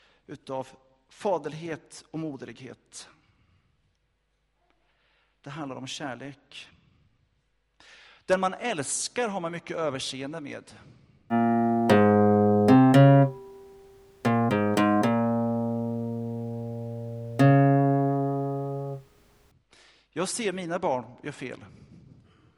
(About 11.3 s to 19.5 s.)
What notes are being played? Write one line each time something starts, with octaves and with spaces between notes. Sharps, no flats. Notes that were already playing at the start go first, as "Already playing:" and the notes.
Already playing: A#2
G#2
C3
C#3
A#2
G#2
G#2
A#2
C#3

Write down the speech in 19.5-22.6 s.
Jag ser mina barn göra fel.